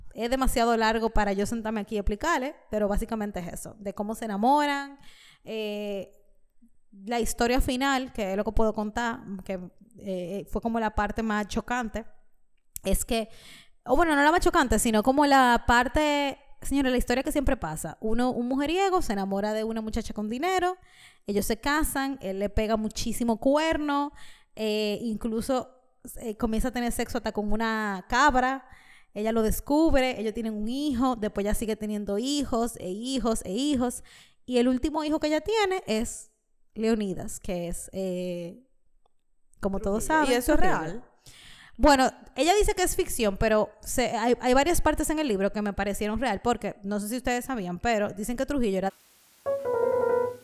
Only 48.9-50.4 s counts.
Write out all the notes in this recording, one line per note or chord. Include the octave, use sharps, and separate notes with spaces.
C#5
B4
A#4
C5
B4
A#4
B4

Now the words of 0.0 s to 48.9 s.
es demasiado largo para yo sentarme aquí y explicarle, pero básicamente es eso, de cómo se enamoran, eh, la historia final, que es lo que puedo contar, que eh, fue como la parte más chocante, es que o bueno, no la más chocante, sino como la parte, señores, la historia que siempre pasa. Uno, un mujeriego se enamora de una muchacha con dinero, ellos se casan, él le pega muchísimo cuerno, eh, incluso eh, comienza a tener sexo hasta con una cabra. Ella lo descubre, ellos tienen un hijo, después ya sigue teniendo hijos e hijos e hijos. Y el último hijo que ella tiene es Leonidas, que es, eh, como todos saben. ¿Y eso es real? Bueno, ella dice que es ficción, pero se- hay, hay varias partes en el libro que me parecieron real, porque no sé si ustedes sabían, pero dicen que Trujillo era